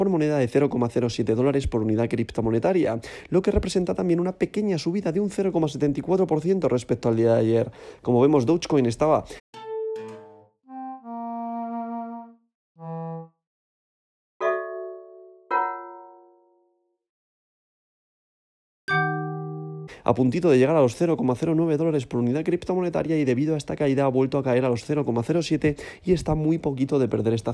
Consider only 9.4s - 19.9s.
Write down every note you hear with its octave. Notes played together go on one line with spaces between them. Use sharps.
A4
A2
G#2
C4
A#3
E3
F#4 A4 D5 E5 C#6
F4 A#4 C#5 F#5 A#5
D#3 G4 F#5 D6 G6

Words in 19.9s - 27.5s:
a puntito de llegar a los 0,09 dólares por unidad criptomonetaria y debido a esta caída ha vuelto a caer a los 0,07 y está muy poquito de perder esta